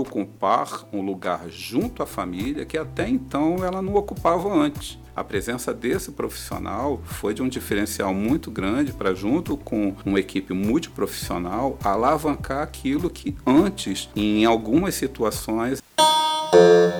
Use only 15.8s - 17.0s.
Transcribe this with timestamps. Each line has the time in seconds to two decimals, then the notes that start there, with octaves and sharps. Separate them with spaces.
15.99 D#4
16.53 F2